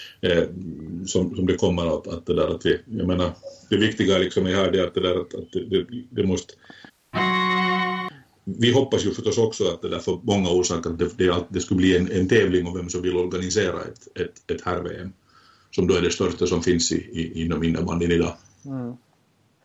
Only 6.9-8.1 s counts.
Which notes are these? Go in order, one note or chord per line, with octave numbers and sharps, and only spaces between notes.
F#3 F#4 F#5 C6 C#6 A#6